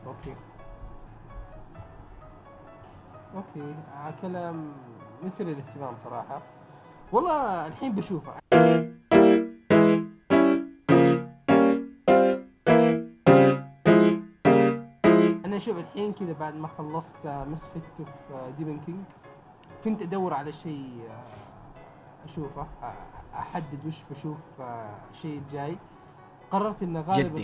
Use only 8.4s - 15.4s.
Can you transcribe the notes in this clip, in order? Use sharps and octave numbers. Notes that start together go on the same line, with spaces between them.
E3 A#3 F4
G3 A#3 E4
E3 G#3 E4
G3 C#4 E4
C#3 F3 A#3
G3 A#3 C#4
G3 C4 F4
E3 A#3 E4
C#3 G3 C4 F4
F3 G#3 E4
C#3 G3 A#3
F3 G#3 E4